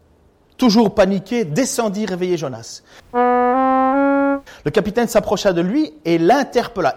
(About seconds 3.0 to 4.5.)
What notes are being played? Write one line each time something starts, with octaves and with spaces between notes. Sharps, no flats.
B3
C4
C#4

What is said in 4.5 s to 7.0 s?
Le capitaine s'approcha de lui et l'interpella.